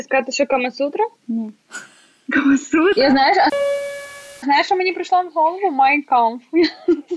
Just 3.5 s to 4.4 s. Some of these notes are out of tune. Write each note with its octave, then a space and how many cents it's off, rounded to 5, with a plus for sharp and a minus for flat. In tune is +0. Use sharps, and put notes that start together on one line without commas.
C#5 +30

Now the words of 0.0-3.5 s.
сказати, що Камасутра. Ні. Камасутра? Я знаєш, а